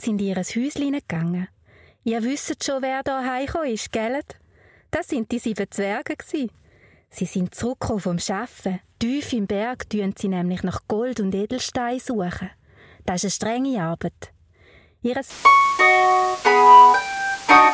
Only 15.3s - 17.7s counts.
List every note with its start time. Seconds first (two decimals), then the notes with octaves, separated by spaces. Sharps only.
15.45 C#6
15.79 F#4 D#5
16.45 B3 G#4 B5
16.94 G5
17.49 D4 D#4 F#4 D#6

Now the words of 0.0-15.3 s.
sind in ihr Häuschen gegangen. Ihr wisst schon, wer da heimgekommen ist, gell? Das sind die sieben Zwerge gsi. Sie sind zurückgekommen vom Schaffen. Tief im Berg tun sie nämlich nach Gold und Edelstein suchen. Das ist eine strenge Arbeit. Ihres